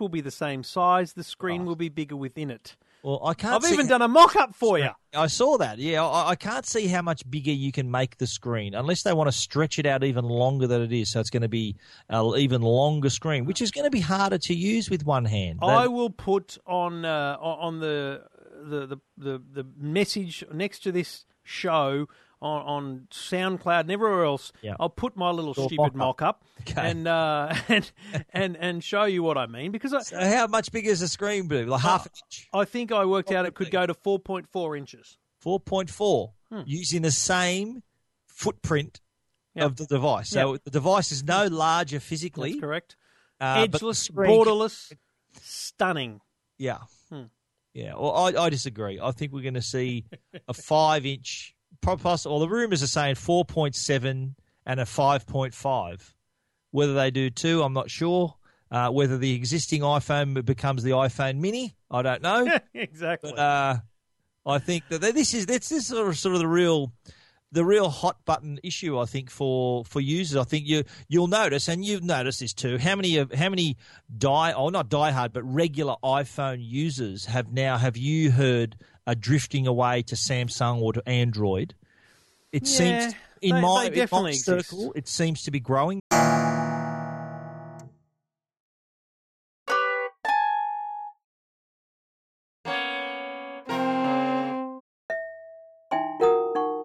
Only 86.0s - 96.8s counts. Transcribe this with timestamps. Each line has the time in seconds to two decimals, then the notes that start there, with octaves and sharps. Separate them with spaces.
86.11 A#2 D#3 E3 C#4
89.68 G4 B4 C#5
90.25 G#5 A5
92.65 A#3 B3 C#4
93.69 C3 F3 C4 A#4
94.04 C#3 A#3
95.10 E5
95.91 D#4 E4 E5 G5 G#5 C6
96.20 F4 F#4 A#4 F#5 A#5 D#6
96.55 D#4 F#5 C#6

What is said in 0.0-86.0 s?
will be the same size, the screen Oh. will be bigger within it. Well, I can't. I've see even done a mock up for you. I saw that. Yeah, I, I can't see how much bigger you can make the screen unless they want to stretch it out even longer than it is. So it's going to be an even longer screen, which is going to be harder to use with one hand. I That- will put on uh, on the, the the the the message next to this show on, on SoundCloud and everywhere else. Yeah. I'll put my little Your stupid mock-up. mock up Okay. and, uh, and and and show you what I mean because I, So how much bigger is the screen? Blue? Like half an inch, I think I worked out it could go to 4.4 inches. four point four, Hmm. using the same footprint Yep. of the device. So the device is no larger physically. That's correct. uh, Edgeless, screen- borderless, stunning. Yeah. Hmm. Yeah. Well, I, I disagree. I think we're going to see a five inch, plus, or the rumours are saying 4.7 and a 5.5. Whether they do two, I'm not sure. Uh, whether the existing iPhone becomes the iPhone mini, I don't know. exactly. but uh, I think that this is this is sort of, sort of the real the real hot button issue. I think for for users. I think you you'll notice, and you've noticed this too. How many of how many die or not diehard, but regular iPhone users have now have you heard are drifting away to Samsung or to Android? It Yeah, seems in they- my they in my circle, it seems to be growing.